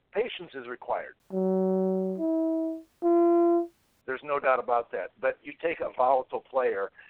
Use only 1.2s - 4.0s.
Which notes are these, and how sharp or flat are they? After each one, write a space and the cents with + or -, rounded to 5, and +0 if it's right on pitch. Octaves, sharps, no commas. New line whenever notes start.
F#3 +30
E4 -30
F4 -35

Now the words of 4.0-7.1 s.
There's no doubt about that. But you take a volatile player